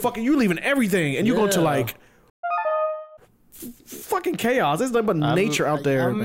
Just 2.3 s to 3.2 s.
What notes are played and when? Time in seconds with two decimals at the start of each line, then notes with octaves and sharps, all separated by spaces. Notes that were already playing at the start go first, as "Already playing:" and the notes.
2.43 F5
2.50 D#6
2.58 A5
2.65 D#5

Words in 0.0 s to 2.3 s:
fucking you leaving everything and you go to like